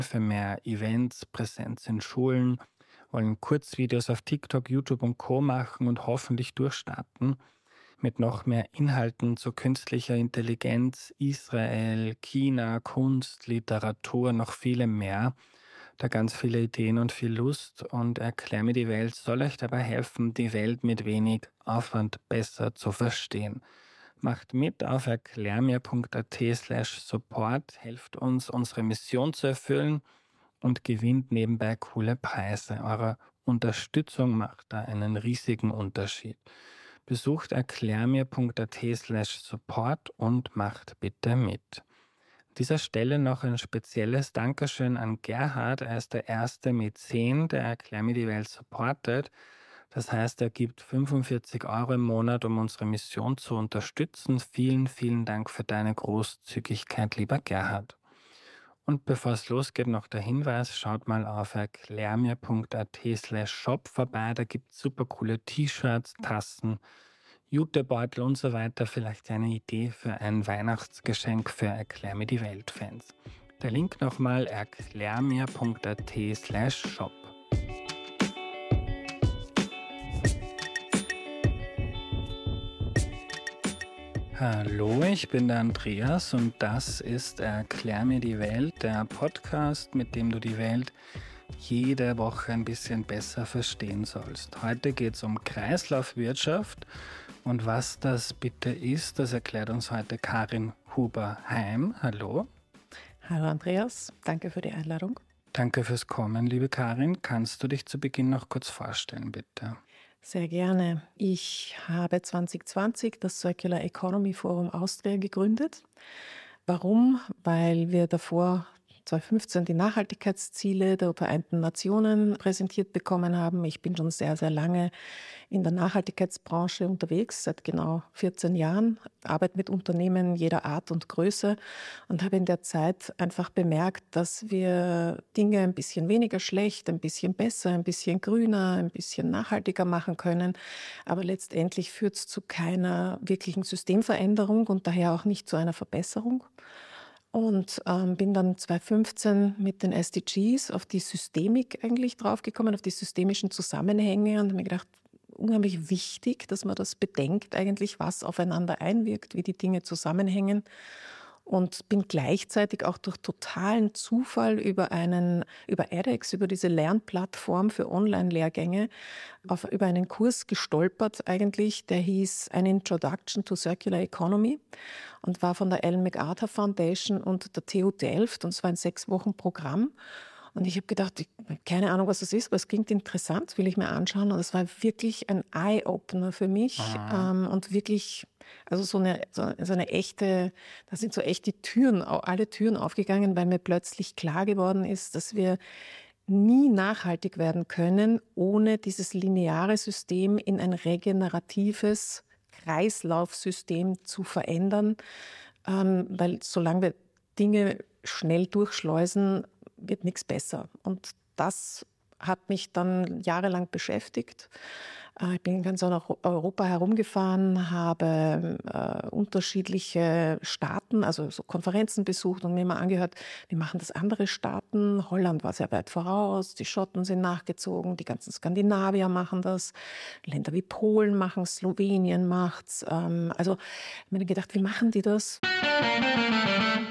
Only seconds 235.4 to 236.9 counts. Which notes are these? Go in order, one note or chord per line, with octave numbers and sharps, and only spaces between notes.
F#4
D4
A#3
C4
A#3
A3
G3
A3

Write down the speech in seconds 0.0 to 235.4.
für mehr Events, Präsenz in Schulen, wollen Kurzvideos auf TikTok, YouTube und Co machen und hoffentlich durchstarten. Mit noch mehr Inhalten zu künstlicher Intelligenz, Israel, China, Kunst, Literatur, noch viele mehr da ganz viele Ideen und viel Lust und Erklär mir die Welt soll euch dabei helfen, die Welt mit wenig Aufwand besser zu verstehen. Macht mit auf erklärmir.at slash support, helft uns, unsere Mission zu erfüllen und gewinnt nebenbei coole Preise. Eure Unterstützung macht da einen riesigen Unterschied. Besucht erklärmir.at slash support und macht bitte mit dieser Stelle noch ein spezielles Dankeschön an Gerhard. Er ist der erste Mäzen, der Erklär mir die Welt supportet. Das heißt, er gibt 45 Euro im Monat, um unsere Mission zu unterstützen. Vielen, vielen Dank für deine Großzügigkeit, lieber Gerhard. Und bevor es losgeht, noch der Hinweis, schaut mal auf erklärmir.at slash shop vorbei. Da gibt es super coole T-Shirts, Tassen, Jutebeutel und so weiter vielleicht eine Idee für ein Weihnachtsgeschenk für Erklär mir die Welt-Fans. Der Link nochmal erklärmir.at slash shop. Hallo, ich bin der Andreas und das ist Erklär mir die Welt, der Podcast, mit dem du die Welt jede Woche ein bisschen besser verstehen sollst. Heute geht es um Kreislaufwirtschaft und was das bitte ist, das erklärt uns heute Karin Huber-Heim. Hallo. Hallo Andreas, danke für die Einladung. Danke fürs Kommen, liebe Karin. Kannst du dich zu Beginn noch kurz vorstellen, bitte? Sehr gerne. Ich habe 2020 das Circular Economy Forum Austria gegründet. Warum? Weil wir davor 2015 die Nachhaltigkeitsziele der Vereinten Nationen präsentiert bekommen haben. Ich bin schon sehr, sehr lange in der Nachhaltigkeitsbranche unterwegs, seit genau 14 Jahren, arbeite mit Unternehmen jeder Art und Größe und habe in der Zeit einfach bemerkt, dass wir Dinge ein bisschen weniger schlecht, ein bisschen besser, ein bisschen grüner, ein bisschen nachhaltiger machen können. Aber letztendlich führt es zu keiner wirklichen Systemveränderung und daher auch nicht zu einer Verbesserung und ähm, bin dann 2015 mit den SDGs auf die Systemik eigentlich draufgekommen, auf die systemischen Zusammenhänge und habe mir gedacht, unheimlich wichtig, dass man das bedenkt eigentlich, was aufeinander einwirkt, wie die Dinge zusammenhängen und bin gleichzeitig auch durch totalen Zufall über einen, über edX, über diese Lernplattform für Online-Lehrgänge, über einen Kurs gestolpert eigentlich, der hieß An Introduction to Circular Economy und war von der Ellen MacArthur Foundation und der TU Delft und es war ein sechs Wochen Programm. Und ich habe gedacht, ich, keine Ahnung, was das ist, aber es klingt interessant, will ich mir anschauen. Und es war wirklich ein Eye-Opener für mich ähm, und wirklich, also so eine, so, so eine echte, da sind so echt die Türen, alle Türen aufgegangen, weil mir plötzlich klar geworden ist, dass wir nie nachhaltig werden können, ohne dieses lineare System in ein regeneratives Kreislaufsystem zu verändern, ähm, weil solange wir Dinge schnell durchschleusen, wird nichts besser. Und das hat mich dann jahrelang beschäftigt. Äh, ich bin ganz Europa herumgefahren, habe äh, unterschiedliche Staaten, also so Konferenzen besucht und mir mal angehört, wie machen das andere Staaten. Holland war sehr weit voraus, die Schotten sind nachgezogen, die ganzen Skandinavier machen das, Länder wie Polen machen Slowenien macht's. Ähm, also ich habe mir gedacht, wie machen die das?